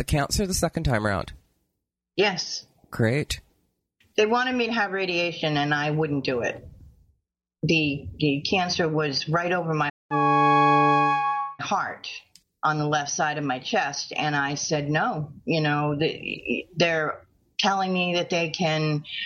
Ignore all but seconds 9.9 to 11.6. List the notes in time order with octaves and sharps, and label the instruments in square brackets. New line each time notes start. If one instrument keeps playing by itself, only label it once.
[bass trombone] D3 [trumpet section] G#5 C#6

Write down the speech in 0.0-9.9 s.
cancer the second time around. yes, Great. they wanted me to have radiation, and I wouldn't do it. the The cancer was right over my